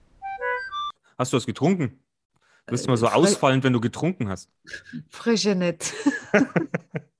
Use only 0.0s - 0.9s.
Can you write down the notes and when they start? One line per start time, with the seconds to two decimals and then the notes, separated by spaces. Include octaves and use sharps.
0.22 G5
0.39 B4 C#5
0.54 G6
0.69 D6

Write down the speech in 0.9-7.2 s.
hast du was getrunken? Du bist immer so Äh, ausfallend, wenn du getrunken hast. Frische nett.